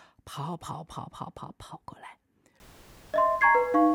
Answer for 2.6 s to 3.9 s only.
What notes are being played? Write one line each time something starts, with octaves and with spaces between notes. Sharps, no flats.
D#5 E5 C6
G#5 A#5 C#6 G#6 C7
B4
D#4 F5 C#6